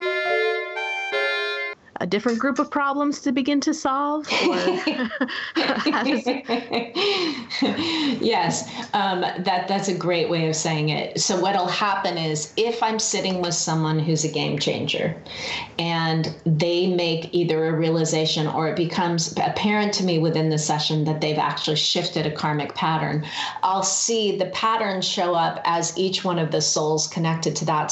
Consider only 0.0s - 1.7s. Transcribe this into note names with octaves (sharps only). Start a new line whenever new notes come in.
F4 F#4 D#5
A4 D5 F5
G5 A5
F4 G#4 C#5 E5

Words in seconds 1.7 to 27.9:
a different group of problems to begin to solve? yes, um, that that's a great way of saying it. So what'll happen is if I'm sitting with someone who's a game changer, and they make either a realization or it becomes apparent to me within the session that they've actually shifted a karmic pattern, I'll see the pattern show up as each one of the souls connected to that